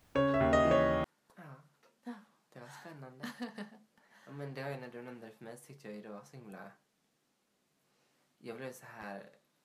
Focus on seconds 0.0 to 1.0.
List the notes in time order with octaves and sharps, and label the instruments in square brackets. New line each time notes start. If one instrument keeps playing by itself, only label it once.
[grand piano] C#3 C#5
E5
D#2
D#5
E3
C#5